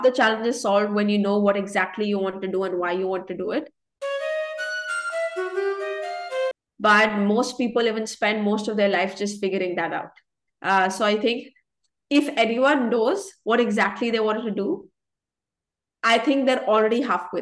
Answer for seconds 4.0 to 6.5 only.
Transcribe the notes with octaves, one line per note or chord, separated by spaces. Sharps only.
C#5
D#5
F#6
F6
E5
F#4
G4
D#5
F5
C5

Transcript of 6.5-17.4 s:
But most people even spend most of their life just figuring that out. Uh, so I think if anyone knows what exactly they want to do, I think they're already halfway